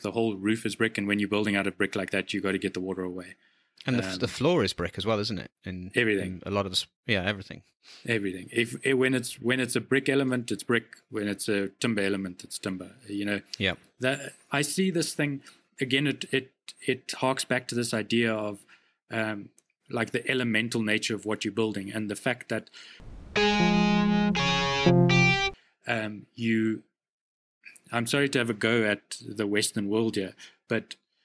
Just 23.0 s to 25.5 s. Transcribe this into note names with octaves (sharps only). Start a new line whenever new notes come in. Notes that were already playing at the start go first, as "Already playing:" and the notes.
G#3 G#4 G#5
F3
G#4 C#5
C3 F3
G4